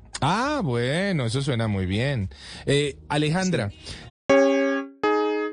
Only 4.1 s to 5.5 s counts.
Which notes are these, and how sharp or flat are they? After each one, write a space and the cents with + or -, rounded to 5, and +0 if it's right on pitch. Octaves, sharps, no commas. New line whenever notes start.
C#4 -20 G4 +30 C#5 -10
D#4 +0 G#4 +20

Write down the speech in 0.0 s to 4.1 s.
Ah, bueno, eso suena muy bien. Eh, Alejandra,